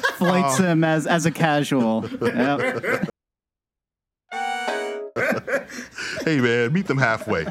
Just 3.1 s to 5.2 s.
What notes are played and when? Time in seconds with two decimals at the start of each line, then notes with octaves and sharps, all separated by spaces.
4.32 A#3 B3 F#5 G5
4.68 C#4 D#4 E4 G#4